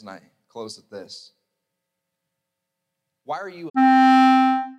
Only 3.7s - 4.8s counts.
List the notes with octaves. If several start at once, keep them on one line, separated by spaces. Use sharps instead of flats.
C4